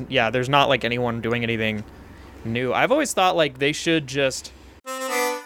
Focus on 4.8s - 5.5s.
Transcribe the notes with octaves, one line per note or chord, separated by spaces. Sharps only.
C4
C4
B3 D4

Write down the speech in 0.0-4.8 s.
yeah there's not like anyone doing anything new. I've always thought like they should just